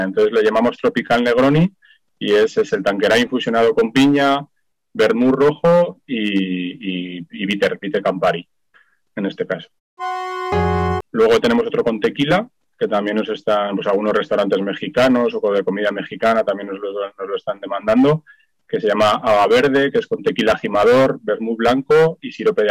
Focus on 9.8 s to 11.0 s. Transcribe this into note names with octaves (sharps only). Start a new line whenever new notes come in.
F#4 C6
F2 F3 G#4 D5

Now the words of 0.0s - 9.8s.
Entonces le llamamos Tropical Negroni y ese es el tanqueray infusionado con piña, vermú rojo y, y, bitter, bitter Campari, en este caso.